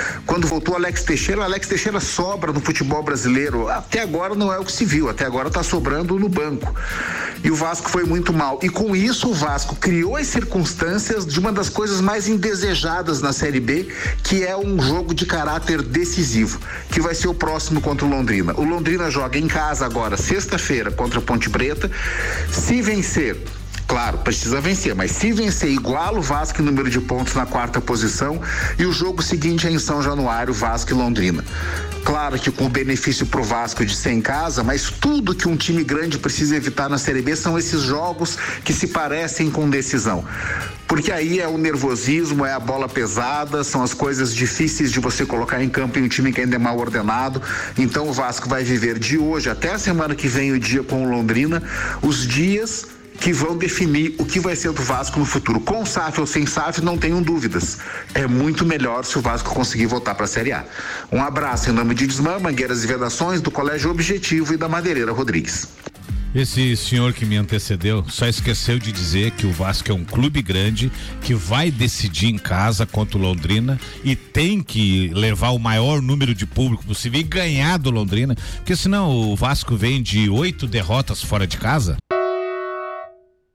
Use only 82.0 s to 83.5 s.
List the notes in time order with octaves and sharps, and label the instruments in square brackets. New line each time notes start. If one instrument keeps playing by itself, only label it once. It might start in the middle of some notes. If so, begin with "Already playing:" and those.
[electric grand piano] F#4 D#5 E5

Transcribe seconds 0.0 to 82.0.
quando voltou Alex Teixeira, Alex Teixeira sobra no futebol brasileiro. Até agora não é o que se viu, até agora está sobrando no banco. E o Vasco foi muito mal. E com isso o Vasco criou as circunstâncias de uma das coisas mais indesejadas na Série B, que é um jogo de caráter decisivo, que vai ser o próximo contra o Londrina. O Londrina joga em casa agora, sexta-feira, contra a Ponte Preta. Se vencer, Claro, precisa vencer, mas se vencer, iguala o Vasco em número de pontos na quarta posição e o jogo seguinte é em São Januário, Vasco e Londrina. Claro que com o benefício pro Vasco de ser em casa, mas tudo que um time grande precisa evitar na Série B são esses jogos que se parecem com decisão. Porque aí é o nervosismo, é a bola pesada, são as coisas difíceis de você colocar em campo em um time que ainda é mal ordenado. Então o Vasco vai viver de hoje até a semana que vem o dia com o Londrina, os dias que vão definir o que vai ser do Vasco no futuro. Com SAF ou sem SAF, não tenham dúvidas. É muito melhor se o Vasco conseguir voltar para a Série A. Um abraço em nome de Desmã, Mangueiras e Vedações, do Colégio Objetivo e da Madeireira Rodrigues. Esse senhor que me antecedeu só esqueceu de dizer que o Vasco é um clube grande que vai decidir em casa contra o Londrina e tem que levar o maior número de público possível e ganhar do Londrina, porque senão o Vasco vem de oito derrotas fora de casa.